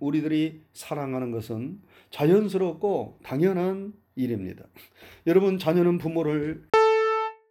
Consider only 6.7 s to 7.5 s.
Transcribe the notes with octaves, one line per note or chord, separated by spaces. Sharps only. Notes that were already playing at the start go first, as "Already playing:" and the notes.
A4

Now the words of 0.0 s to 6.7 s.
우리들이 사랑하는 것은 자연스럽고 당연한 일입니다. 여러분, 자녀는 부모를